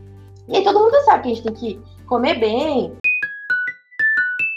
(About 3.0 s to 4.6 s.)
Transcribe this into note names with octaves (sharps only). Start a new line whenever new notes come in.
D#7
G#6
F#6
B6
A6
F#6
E7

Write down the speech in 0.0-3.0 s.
E aí todo mundo sabe que a gente tem que comer bem.